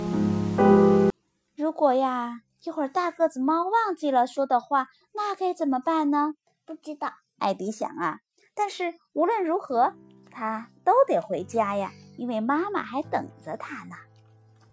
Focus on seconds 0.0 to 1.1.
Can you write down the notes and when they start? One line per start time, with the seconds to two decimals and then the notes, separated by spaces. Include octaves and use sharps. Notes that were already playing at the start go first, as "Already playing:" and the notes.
Already playing: G#2 F3 G#3
0.13 G#2
0.58 F3 G#3 G4 B4